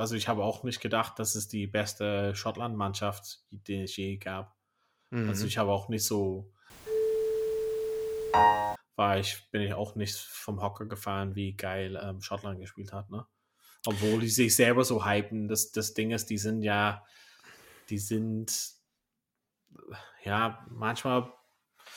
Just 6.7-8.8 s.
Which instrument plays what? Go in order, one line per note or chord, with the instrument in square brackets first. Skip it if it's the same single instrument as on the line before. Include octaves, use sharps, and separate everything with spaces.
[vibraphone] A4
[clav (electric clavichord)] G#2 [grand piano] A#5